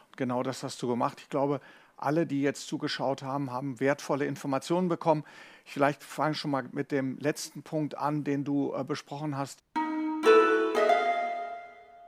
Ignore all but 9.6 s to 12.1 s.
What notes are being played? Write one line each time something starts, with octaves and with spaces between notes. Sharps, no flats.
D#4
E4 F#4 A4 B4
G#4 D#5 E5
F5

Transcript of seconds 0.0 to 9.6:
Genau das hast du gemacht. Ich glaube, alle, die jetzt zugeschaut haben, haben wertvolle Informationen bekommen. Vielleicht fange ich schon mal mit dem letzten Punkt an, den du äh, besprochen hast,